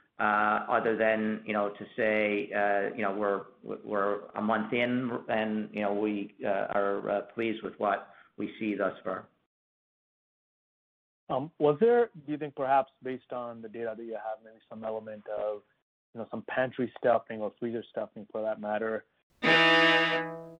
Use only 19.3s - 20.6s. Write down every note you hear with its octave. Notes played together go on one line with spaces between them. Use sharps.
E3 D#4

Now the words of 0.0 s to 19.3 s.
uh, other than you know, to say uh, you know, we're we're a month in, and you know, we uh, are pleased with what we see thus far. Um, was there, do you think perhaps based on the data that you have, maybe some element of you know, some pantry stuffing or freezer stuffing for that matter